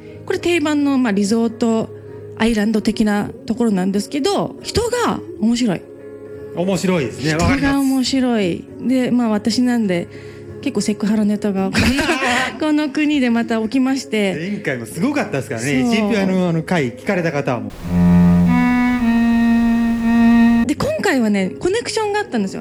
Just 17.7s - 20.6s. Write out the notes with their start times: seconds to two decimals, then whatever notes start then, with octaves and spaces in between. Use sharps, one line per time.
17.85 F2
18.50 B3
19.04 A#3
20.02 A#3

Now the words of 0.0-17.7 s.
これ定番の、まあ、リゾートアイランド的なところなんですけど人が面白い面白いですね。人。が面白いでまあ私なんで結構セクハラネタがこの国でまた起きまして。前回もすごかったですからね。そう。GP あのあの回聞かれた方はも。